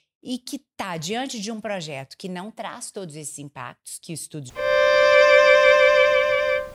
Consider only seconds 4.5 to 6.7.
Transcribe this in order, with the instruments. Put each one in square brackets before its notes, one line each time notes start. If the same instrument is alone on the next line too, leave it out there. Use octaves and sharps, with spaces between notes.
[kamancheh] C5 D5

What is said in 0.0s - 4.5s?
e que está diante de um projeto que não traz todos esses impactos que estudos